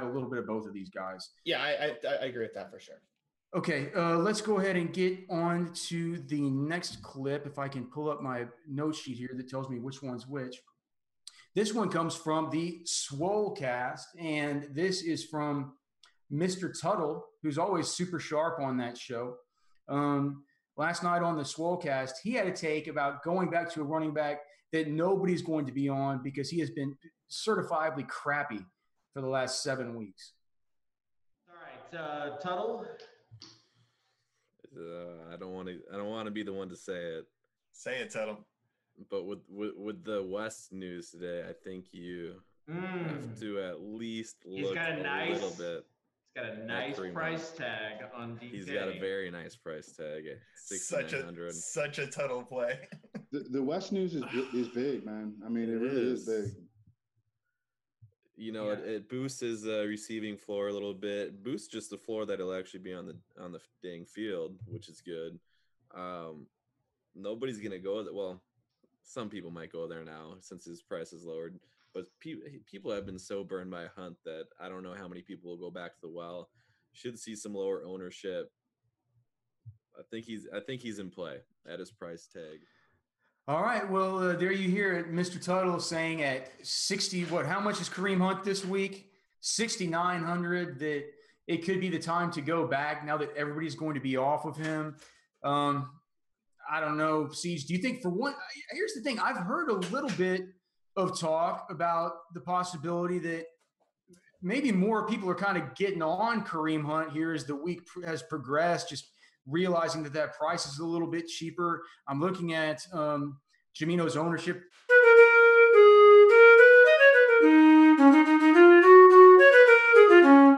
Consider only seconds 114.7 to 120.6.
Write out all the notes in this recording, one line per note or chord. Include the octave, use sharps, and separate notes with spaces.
B4
A#4
A#4
G#4
A#4
B4
D#5
C#5
B4
A#4
D#4
C#4
D#4
D#4
D#4
F4
F#4
F#4
C#5
B4
A#4
G#4
F4
C#4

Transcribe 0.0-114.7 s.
a little bit of both of these guys. Yeah, I, I I agree with that for sure. Okay, uh, let's go ahead and get on to the next clip. If I can pull up my note sheet here that tells me which one's which. This one comes from the Swolecast, and this is from Mr. Tuttle, who's always super sharp on that show. Um, last night on the Swolecast, he had a take about going back to a running back that nobody's going to be on because he has been certifiably crappy for the last seven weeks. All right, uh, Tuttle. Uh, I don't want to. I don't want to be the one to say it. Say it, Tuttle. But with with, with the West news today, I think you Mm. have to at least He's look got a nice- little bit. He's got a nice Fremont. price tag on DK. He's got a very nice price tag at Such a hundred. such a Tuttle play. The, the West News is is big, man. I mean, it, It really is. is. big. You know, it, it boosts his uh, receiving floor a little bit. Boosts just the floor that he'll actually be on the on the dang field, which is good. Um, nobody's gonna go there. Well, some people might go there now since his price is lowered. But pe- people have been so burned by Hunt that I don't know how many people will go back to the well. Should see some lower ownership. I think he's I think he's in play at his price tag. All right. Well, uh, there you hear it, Mr. Tuttle saying at 60. What? How much is Kareem Hunt this week? 6,900 that it could be the time to go back now that everybody's going to be off of him. Um, I don't know, Siege. Do you think for one? Here's the thing: I've heard a little bit of talk about the possibility that maybe more people are kind of getting on Kareem Hunt here as the week has progressed, just realizing that that price is a little bit cheaper. I'm looking at um, Jamino's ownership